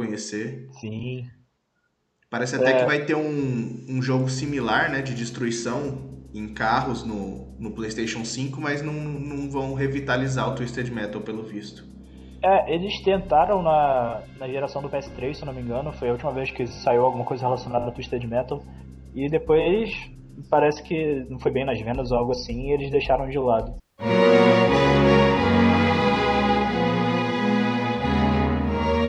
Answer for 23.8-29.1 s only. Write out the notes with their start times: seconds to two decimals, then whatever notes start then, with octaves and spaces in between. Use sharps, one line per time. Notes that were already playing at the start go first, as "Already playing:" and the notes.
24.03 A#2 F#3 B3 A#4 C#5
24.70 C#2 C#3 F#3 G#4 B4
25.04 A#4 C#5
25.36 F#2 D#3 A#3 G#4 B4
26.03 C#2 B2 G#3
26.69 A#2 F3 B3 G#4 B4
27.35 A#2 G#3 B3
28.01 D#2 C#3 G#3 B3 G#4 B4
28.68 D#2 D#3 A#3 A#4 C#5